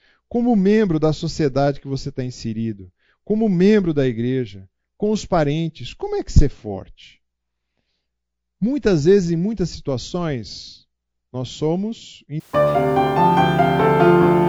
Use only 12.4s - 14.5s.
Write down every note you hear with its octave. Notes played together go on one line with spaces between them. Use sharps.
D2 D5
C3 F5
D2 G5
F3 A5
D2 G5
C3 F5
D2 A4
F3 F4
D2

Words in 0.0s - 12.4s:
Como membro da sociedade que você está inserido? Como membro da igreja? Com os parentes, como é que você é forte? Muitas vezes, em muitas situações, nós somos